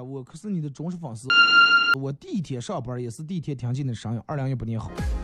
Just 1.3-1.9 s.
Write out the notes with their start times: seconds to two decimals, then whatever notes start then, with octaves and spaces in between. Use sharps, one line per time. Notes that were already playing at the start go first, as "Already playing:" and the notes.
Already playing: F6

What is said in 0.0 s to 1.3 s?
我可是你的忠实粉丝。